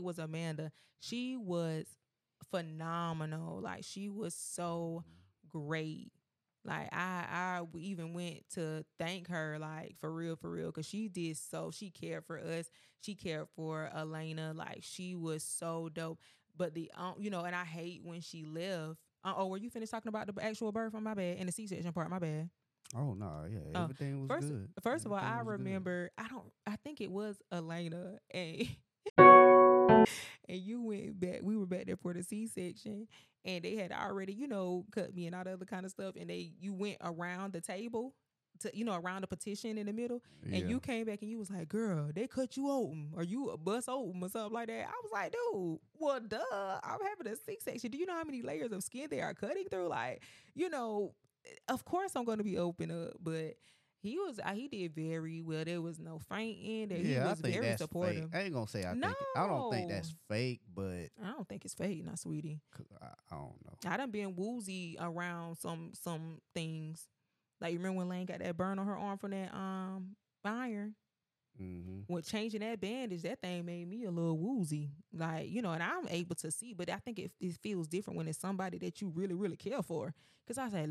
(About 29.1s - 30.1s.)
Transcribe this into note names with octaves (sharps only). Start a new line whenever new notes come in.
B3 F#4 C#5
A3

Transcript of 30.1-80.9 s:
and you went back. We were back there for the C section, and they had already, you know, cut me and all the other kind of stuff. And they, you went around the table to, you know, around the petition in the middle, Yeah. and you came back and you was like, "Girl, they cut you open, or you a bus open, or something like that." I was like, "Dude, well, duh, I'm having a C section. Do you know how many layers of skin they are cutting through? Like, you know, eh, of course I'm going to be open up, but." He was uh, he did very well. There was no fainting. That he yeah, was I think very that's supportive. fake. I ain't gonna say I think it, I don't think that's fake, but I don't think it's fake, not sweetie. I don't know. I done been woozy around some some things. Like you remember when Lane got that burn on her arm from that um iron? hmm When changing that bandage, that thing made me a little woozy. Like, you know, and I'm able to see, but I think it, it feels different when it's somebody that you really, really care for. Cause I said,